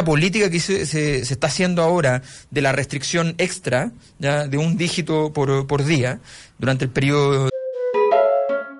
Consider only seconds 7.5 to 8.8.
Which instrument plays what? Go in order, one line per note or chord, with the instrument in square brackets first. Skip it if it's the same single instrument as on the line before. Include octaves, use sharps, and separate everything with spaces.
[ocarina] C5
B4
[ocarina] G#4 [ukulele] B4
[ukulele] A4 E5 F5 [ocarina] C#5
[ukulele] C#4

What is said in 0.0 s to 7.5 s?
política que se, se- se está haciendo ahora de la restricción extra, ¿ya? de un dígito por, por día, durante el periodo